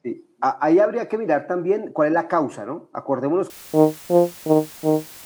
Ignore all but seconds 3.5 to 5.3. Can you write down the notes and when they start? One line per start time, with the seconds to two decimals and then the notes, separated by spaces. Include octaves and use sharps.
3.74 D#3
4.10 F3
4.47 D#3
4.84 D#3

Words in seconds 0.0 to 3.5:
Ahí habría que mirar también cuál es la causa, ¿no? Acordémonos